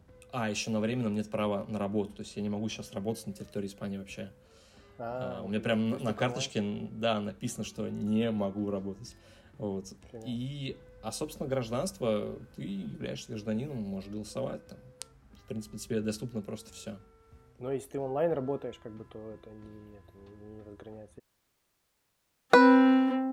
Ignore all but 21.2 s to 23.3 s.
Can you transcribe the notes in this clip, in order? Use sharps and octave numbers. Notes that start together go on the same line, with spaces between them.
C4 B4